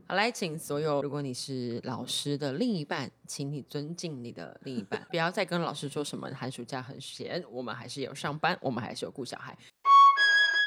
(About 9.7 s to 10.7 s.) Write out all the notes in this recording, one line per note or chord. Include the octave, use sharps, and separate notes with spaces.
C#6
G#6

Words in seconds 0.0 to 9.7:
好，来，请所有，如果你是老师的另一半，请你尊敬你的另一半， 不要再跟老师说什么寒暑假很闲，我们还是有上班，我们还是有顾小孩。